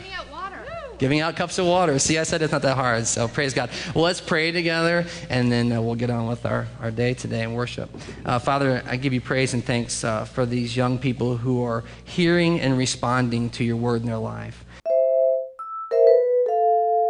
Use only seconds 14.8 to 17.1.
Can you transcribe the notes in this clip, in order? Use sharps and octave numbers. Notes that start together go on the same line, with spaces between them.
C5 E5
E6
A#4 C5 E5
B4
A4 F5